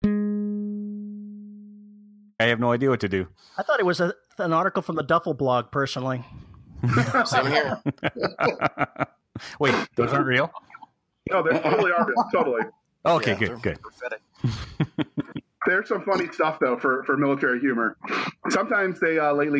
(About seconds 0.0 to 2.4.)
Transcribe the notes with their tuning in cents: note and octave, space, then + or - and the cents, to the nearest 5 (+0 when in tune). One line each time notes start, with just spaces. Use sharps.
G#3 -5